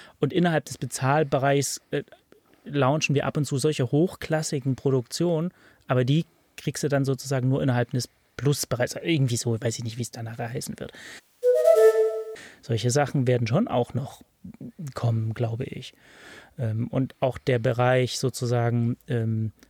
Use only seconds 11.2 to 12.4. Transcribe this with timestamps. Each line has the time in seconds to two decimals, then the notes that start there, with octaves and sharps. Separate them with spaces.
11.43 B4
11.54 D#5
11.65 E5
11.75 A4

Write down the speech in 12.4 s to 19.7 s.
Solche Sachen werden schon auch noch kommen, glaube ich. Ähm, und auch der Bereich sozusagen, ähm,